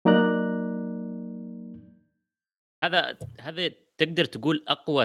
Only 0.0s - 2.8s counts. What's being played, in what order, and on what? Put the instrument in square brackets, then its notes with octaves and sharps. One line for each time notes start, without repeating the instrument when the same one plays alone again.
[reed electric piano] F#3 A#3 D#4 D5 A#5 F#6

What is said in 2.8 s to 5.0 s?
هذا هذا تقدر تقول أقوى